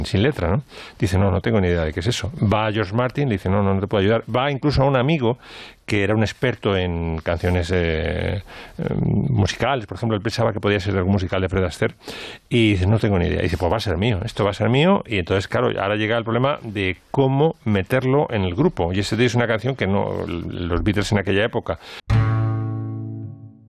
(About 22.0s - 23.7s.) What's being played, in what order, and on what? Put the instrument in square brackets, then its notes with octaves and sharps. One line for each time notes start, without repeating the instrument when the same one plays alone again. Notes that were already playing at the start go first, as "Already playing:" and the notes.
[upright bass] A2 C#3